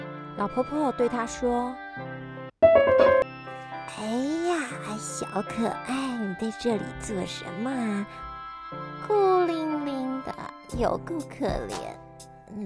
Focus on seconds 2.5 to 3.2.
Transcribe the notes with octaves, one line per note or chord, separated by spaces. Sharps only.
E5
C#5
C5
C#5
C5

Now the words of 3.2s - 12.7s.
：“哎呀，小可爱，你在这里做什么啊？孤零零的，有够可怜。